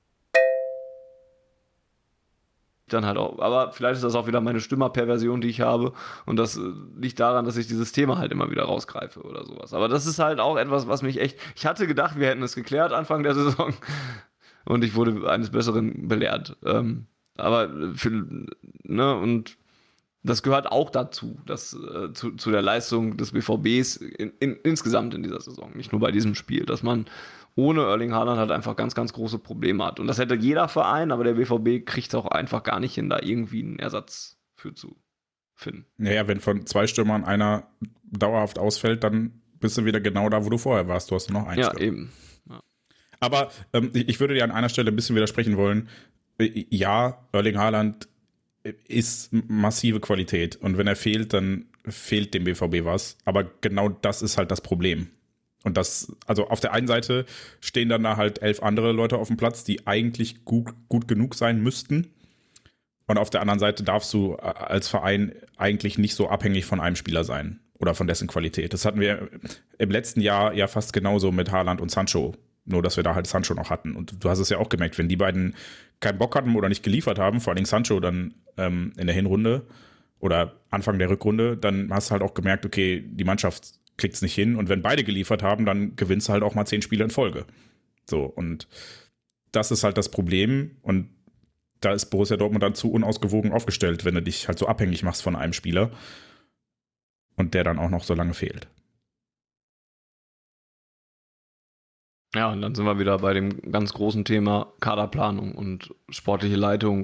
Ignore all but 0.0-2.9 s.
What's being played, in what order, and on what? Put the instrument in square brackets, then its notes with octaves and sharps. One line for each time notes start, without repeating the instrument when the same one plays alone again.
[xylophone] C5 E5 A#6 D#7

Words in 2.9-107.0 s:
dann halt auch, aber vielleicht ist das auch wieder meine Stimmerperversion, die ich habe und das äh, liegt daran, dass ich dieses Thema halt immer wieder rausgreife oder sowas. Aber das ist halt auch etwas, was mich echt, ich hatte gedacht, wir hätten es geklärt Anfang der Saison und ich wurde eines Besseren belehrt. Ähm, aber für, ne, und das gehört auch dazu, dass, äh, zu, zu der Leistung des BVBs in, in, insgesamt in dieser Saison, nicht nur bei diesem Spiel, dass man ohne Erling Haaland halt einfach ganz, ganz große Probleme hat. Und das hätte jeder Verein, aber der BVB kriegt es auch einfach gar nicht hin, da irgendwie einen Ersatz für zu finden. Naja, wenn von zwei Stürmern einer dauerhaft ausfällt, dann bist du wieder genau da, wo du vorher warst. Du hast nur noch einen Ja, Stürmer. eben. Aber ähm, ich würde dir an einer Stelle ein bisschen widersprechen wollen. Äh, Ja, Erling Haaland ist massive Qualität und wenn er fehlt, dann fehlt dem BVB was. Aber genau das ist halt das Problem. Und das, also auf der einen Seite stehen dann da halt elf andere Leute auf dem Platz, die eigentlich gut, gut genug sein müssten. Und auf der anderen Seite darfst du äh, als Verein eigentlich nicht so abhängig von einem Spieler sein oder von dessen Qualität. Das hatten wir im letzten Jahr ja fast genauso mit Haaland und Sancho. Nur, dass wir da halt Sancho noch hatten. Und du hast es ja auch gemerkt, wenn die beiden keinen Bock hatten oder nicht geliefert haben, vor allen Dingen Sancho dann ähm, in der Hinrunde oder Anfang der Rückrunde, dann hast du halt auch gemerkt, okay, die Mannschaft kriegt es nicht hin. Und wenn beide geliefert haben, dann gewinnst du halt auch mal zehn Spiele in Folge. So, und das ist halt das Problem. Und da ist Borussia Dortmund dann zu unausgewogen aufgestellt, wenn du dich halt so abhängig machst von einem Spieler und der dann auch noch so lange fehlt. Ja, und dann sind wir wieder bei dem ganz großen Thema Kaderplanung und sportliche Leitung